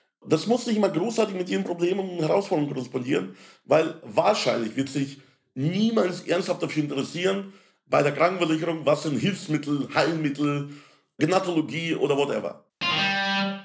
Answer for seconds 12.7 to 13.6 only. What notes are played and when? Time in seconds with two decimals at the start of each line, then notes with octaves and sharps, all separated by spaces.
12.83 F4
12.90 D#3
12.97 G3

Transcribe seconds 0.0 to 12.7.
Das muss nicht mal großartig mit ihren Problemen und Herausforderungen korrespondieren, weil wahrscheinlich wird sich niemals ernsthaft dafür interessieren, bei der Krankenversicherung, was sind Hilfsmittel, Heilmittel, Genatologie oder whatever.